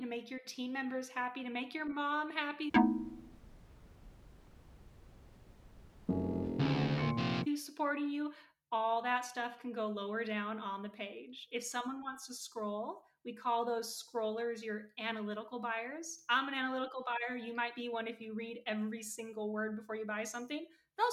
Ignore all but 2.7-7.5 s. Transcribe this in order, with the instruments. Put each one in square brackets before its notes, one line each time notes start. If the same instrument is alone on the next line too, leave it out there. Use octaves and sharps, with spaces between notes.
[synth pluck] A3 B3 D#4 E4
[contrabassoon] F1 [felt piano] F#2
[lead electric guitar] D2 [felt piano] C#3
[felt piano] A#2 C6 C#7
[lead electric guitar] C3 F3